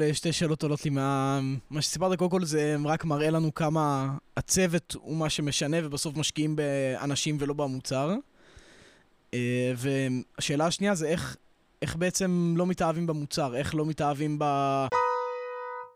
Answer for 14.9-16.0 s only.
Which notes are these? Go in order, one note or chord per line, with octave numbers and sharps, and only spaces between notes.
B4 A#5 B5 D#6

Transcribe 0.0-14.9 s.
אה, שתי שאלות עולות לי מה, מה שסיפרת, קודם כל זה רק מראה לנו כמה הצוות הוא מה שמשנה ובסוף משקיעים באנשים ולא במוצר. אה, והשאלה השנייה זה איך, איך בעצם לא מתאהבים במוצר, איך לא מתאהבים ב,